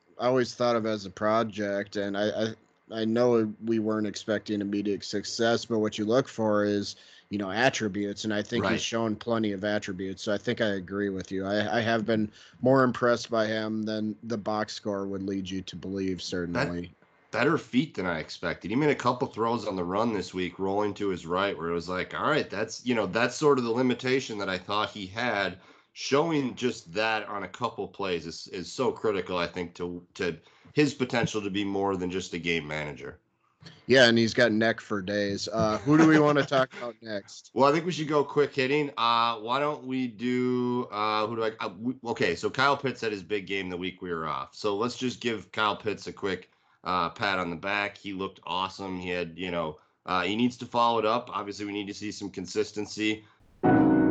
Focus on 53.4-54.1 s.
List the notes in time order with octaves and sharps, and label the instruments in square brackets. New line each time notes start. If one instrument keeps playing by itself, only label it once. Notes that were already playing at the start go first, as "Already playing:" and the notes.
[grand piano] C#2 C3 D#3 G#3 [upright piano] F#3 F#4